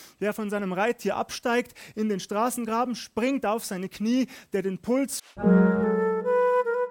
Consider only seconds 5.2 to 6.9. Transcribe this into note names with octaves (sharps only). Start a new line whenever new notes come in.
F#3 G#3 A#4
A4
B4
A#4
B4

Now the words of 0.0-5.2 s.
der von seinem Reittier absteigt, in den Straßengraben springt auf seine Knie, der den Puls